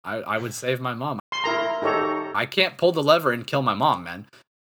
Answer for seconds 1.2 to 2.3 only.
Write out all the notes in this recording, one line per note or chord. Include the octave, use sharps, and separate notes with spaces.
C6
E4 A#4 A#5
D#4 G4 A4 C#5 A#5